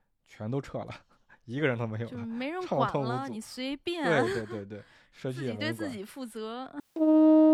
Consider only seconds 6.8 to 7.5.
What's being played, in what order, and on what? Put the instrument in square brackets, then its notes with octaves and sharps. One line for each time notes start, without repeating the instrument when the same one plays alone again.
[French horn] D#4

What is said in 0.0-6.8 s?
全都撤了，一个人都没有了。就是没人管了，你随便，对对对对， 社区自己对自己负责。